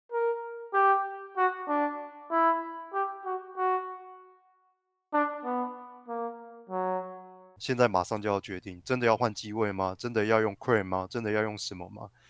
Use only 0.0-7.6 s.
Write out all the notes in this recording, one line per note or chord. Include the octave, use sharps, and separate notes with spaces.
A#4
G4
F#4
D4
E4
G4
F#4
F#4
D4
B3
A#3
F#3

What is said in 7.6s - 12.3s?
现在马上就要决定，真的要换机位吗？真的要用 crane 吗？真的要用什么吗？